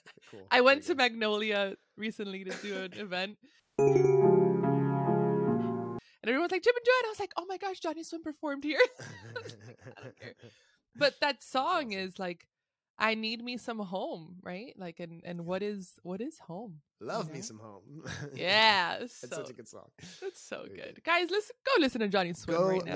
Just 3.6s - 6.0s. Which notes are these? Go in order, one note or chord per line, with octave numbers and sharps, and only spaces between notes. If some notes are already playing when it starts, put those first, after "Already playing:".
C#3 G#4
G4
F#4
G4
F3 G#3
C#3
F3 G#3
A#2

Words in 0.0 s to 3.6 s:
Cool. I went to magnolia recently to do an event